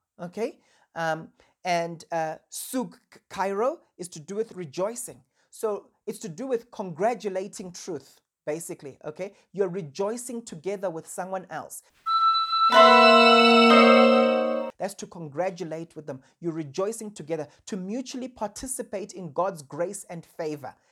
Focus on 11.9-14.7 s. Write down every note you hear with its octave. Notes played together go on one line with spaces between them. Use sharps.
E6
A#3 B4 E5 F#5 C6 E7
D#4 C5 C#5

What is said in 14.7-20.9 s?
That's to congratulate with them. You're rejoicing together to mutually participate in God's grace and favor.